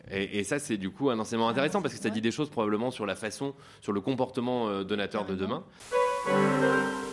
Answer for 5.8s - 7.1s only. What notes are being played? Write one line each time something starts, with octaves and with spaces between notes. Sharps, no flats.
B4 C#5
D3 G3 C4 B4 C#5
A#4 C5